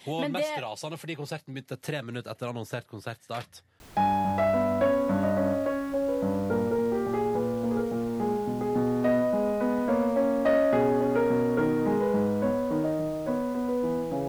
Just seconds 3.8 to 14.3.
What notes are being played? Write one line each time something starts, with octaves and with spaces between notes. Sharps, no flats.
G2 G#5
G2
E5
B3
C#4 C#5
G2
D#5
C#4
C#4 C#5
C#4
B4
G2
A#2 A#4
A#4
A#2
G4
A#2
G#4
A#2 B4
A#3
G#4
A#4
A#2
G#3 G#4
B2
G#4
B2
B3 D#5
G#3
B3
A#3 C#5
C#4
C#4 D#5
B2 G#4
C#4
A#4
B2
D#3 A#4
G#3
B4
G#2
B3 C#5
D#3
D#5
D#3
B3 C#5
B3
B4
E3
C#3